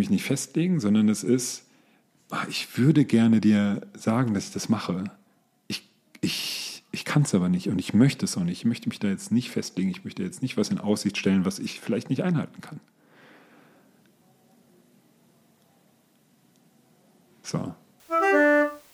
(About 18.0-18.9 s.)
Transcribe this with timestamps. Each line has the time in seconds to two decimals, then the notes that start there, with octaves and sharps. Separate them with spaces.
18.10 E4
18.21 G4
18.33 D4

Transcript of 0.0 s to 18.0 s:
mich nicht festlegen, sondern es ist, ah, ich würde gerne dir sagen, dass ich das mache. Ich, ich, ich kann es aber nicht und ich möchte es auch nicht. Ich möchte mich da jetzt nicht festlegen. Ich möchte jetzt nicht was in Aussicht stellen, was ich vielleicht nicht einhalten kann. So.